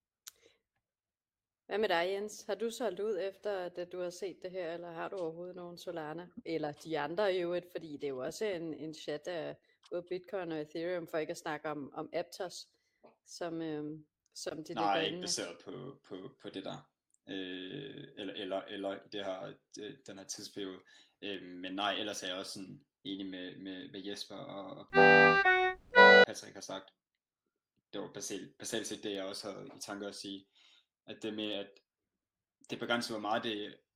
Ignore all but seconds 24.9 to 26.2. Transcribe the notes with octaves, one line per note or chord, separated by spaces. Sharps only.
G2 E3 B3 G4
F#4
A2 G3 B3 B4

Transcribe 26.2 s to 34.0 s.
Patrick har sagt. Det var basalt, basalt set det, jeg også havde i tanke at sige. At det med, at det begrænser, hvor meget det,